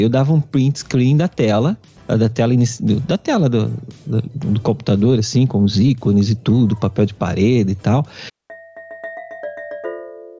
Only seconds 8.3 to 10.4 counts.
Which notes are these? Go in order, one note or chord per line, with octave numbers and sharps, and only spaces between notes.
E5
E5
E5
E5
F5
E5
D5
E5
D5
F4 A4 C5 E5